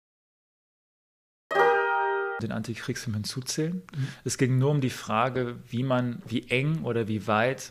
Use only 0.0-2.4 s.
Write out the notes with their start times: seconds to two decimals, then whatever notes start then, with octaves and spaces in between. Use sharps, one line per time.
1.51 D#5
1.55 G4
1.59 A#4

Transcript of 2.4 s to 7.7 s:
den Antikriegsfilm hinzuzählen. Mhm. Es ging nur um die Frage, wie man, wie eng oder wie weit